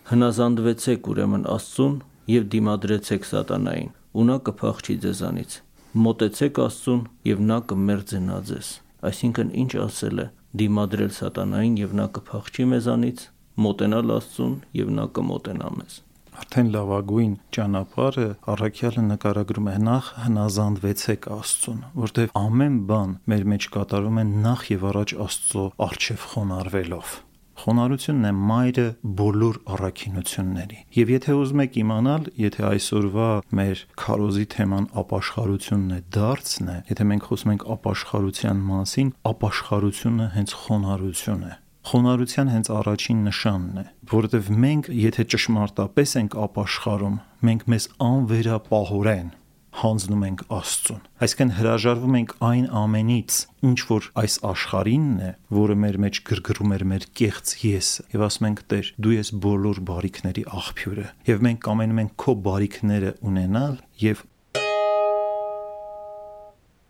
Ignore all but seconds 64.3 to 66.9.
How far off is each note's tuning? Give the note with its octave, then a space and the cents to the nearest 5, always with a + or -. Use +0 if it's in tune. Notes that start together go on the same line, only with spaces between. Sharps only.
G#4 +0 D#5 +0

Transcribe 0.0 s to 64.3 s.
հնազանդվեցեք ուրեմն Աստծուն եւ դիմադրեցեք սատանային, ու նա կփախչի ձեզանից։ Մոտեցեք Աստծուն եւ նա կմերձենա ձեզ։ Այսինքն ինչ ասել է դիմադրել սատանային եւ նա կփախչի մեզանից, մոտենալ Աստծուն եւ նա կմոտենա մեզ արդեն լավագույն ճանապարհը առաքյալը նկարագրում է նախ հնազանդվեցեք Աստծուն, որտեղ ամեն բան մեր մեջ կատարվում է նախ եւ առաջ Աստծո արչեւ խոնարհվելով։ Խոնարհությունն է մայրը բոլոր առաքինությունների։ Եվ եթե ուզում եք իմանալ, եթե այսօրվա մեր քարոզի թեման ապաշխարությունն է, դարձն է, եթե մենք խոսում ենք ապաշխարության մասին, ապաշխարությունը հենց խոնարհություն է խոնարհության հենց առաջին նշանն է, որովհետև մենք, եթե ճշմարտապես ենք ապաշխարում, մենք մեզ անվերապահորեն հանձնում ենք Աստծուն։ Այսինքն հրաժարվում ենք այն ամենից, ինչ որ այս աշխարհինն է, որը մեր մեջ գրգռում էր մեր կեղծ եսը, եւ ասում ենք Տեր, դու ես բոլոր բարիքների աղբյուրը, եւ մենք կամենում ենք քո բարիքները ունենալ եւ